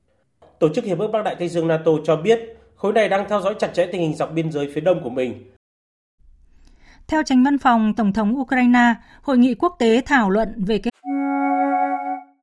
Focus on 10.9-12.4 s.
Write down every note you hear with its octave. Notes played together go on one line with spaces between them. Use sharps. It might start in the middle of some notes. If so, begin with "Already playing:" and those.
C#4 F#5